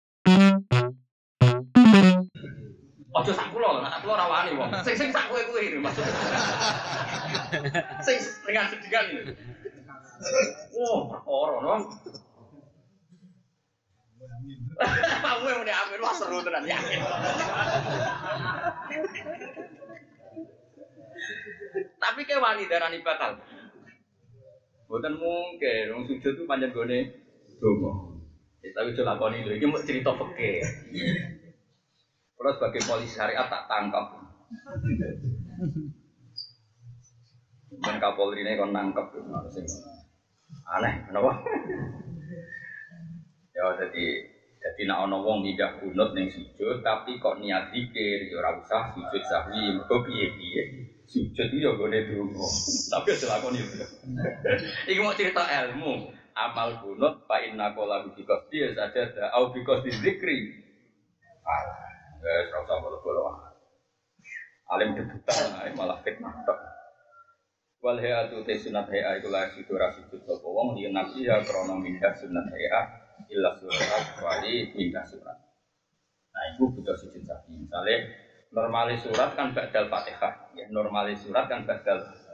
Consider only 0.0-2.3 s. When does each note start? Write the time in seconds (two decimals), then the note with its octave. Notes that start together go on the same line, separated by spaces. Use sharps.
0.27 F#3
0.36 G3
0.72 B2
1.41 B2
1.76 B3
1.85 A3
1.93 G3
2.03 F#3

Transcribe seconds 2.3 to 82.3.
Ojo sak kula, nek kula rawani wong. Sing sing sak kowe kuwi ini maksud. Sing dengan sedikan ini. Oh, perkara no. Kamu yang udah ambil wah seru tenan yakin. Tapi kayak wani darani batal. Bukan mungkin, wong sujud itu panjang gone dongo. Ya, tapi itu lakoni itu, ini mau cerita peke. Terus sebagai polisi syariat tak tangkap. Dan Kapolri ini kon nangkep, aneh, kenapa? ya jadi jadi nak ono wong pindah kunut ning sujud tapi kok niat dikir ya ora usah sujud sahwi mergo piye-piye sujud itu ya gone donga. Tapi aja lakoni iki mau cerita ilmu. Amal kunut fa inna qala bi qasdi saja da au bi qasdi zikri. Alah usah bolo-bolo alim debutan malah fitnah wal hayatu te sunat haya iku la situ ra sujud sapa wong yen nabi ya krana mindah sunat haya illa surat kecuali mindah surat. Nah itu butuh sujud sapi. Misalnya normalis surat kan badal fatihah ya normalis surat kan badal